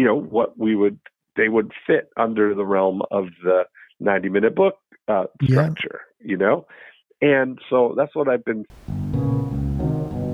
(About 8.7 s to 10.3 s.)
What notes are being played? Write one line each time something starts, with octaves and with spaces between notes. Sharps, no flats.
G1
A#2 C#3 A#3 B3
C#2
C3 D#3 F#3
G1 B2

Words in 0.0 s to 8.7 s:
know what we would they would fit under the realm of the 90 minute book uh, structure, yeah. you know? And so that's what I've been